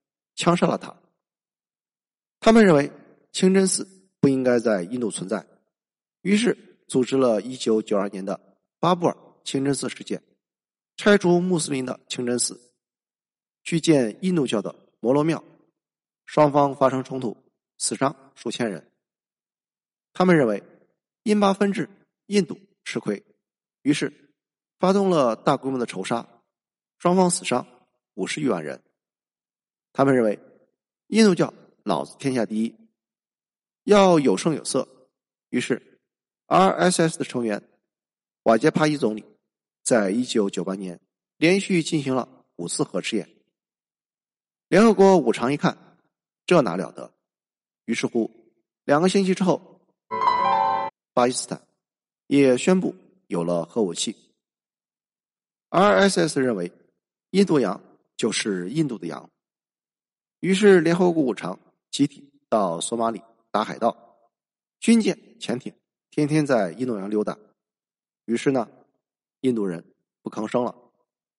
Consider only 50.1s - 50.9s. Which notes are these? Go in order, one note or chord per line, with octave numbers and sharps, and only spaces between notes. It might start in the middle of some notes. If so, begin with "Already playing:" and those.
Already playing: A2 F#3 A3 B5 C6
C6
B5
F#3
G5
A5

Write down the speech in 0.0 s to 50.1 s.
枪杀了他。他们认为清真寺不应该在印度存在，于是组织了一九九二年的巴布尔清真寺事件，拆除穆斯林的清真寺，去建印度教的摩罗庙，双方发生冲突，死伤数千人。他们认为印巴分治，印度吃亏，于是发动了大规模的仇杀，双方死伤。五十余万人，他们认为印度教老子天下第一，要有声有色。于是，RSS 的成员 瓦杰帕伊总理在一九九八年连续进行了五次核试验。联合国五常一看，这哪了得？于是乎，两个星期之后，